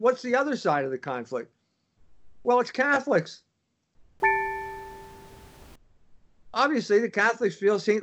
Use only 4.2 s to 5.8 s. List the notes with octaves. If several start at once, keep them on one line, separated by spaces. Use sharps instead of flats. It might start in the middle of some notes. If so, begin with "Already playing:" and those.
G4 A5 A6 C#7 D7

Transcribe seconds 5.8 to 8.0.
Obviously, the Catholics feel St.